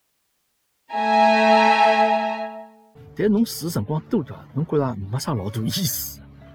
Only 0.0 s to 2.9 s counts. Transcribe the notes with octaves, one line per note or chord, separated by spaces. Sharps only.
A3 E5 G#5 A#5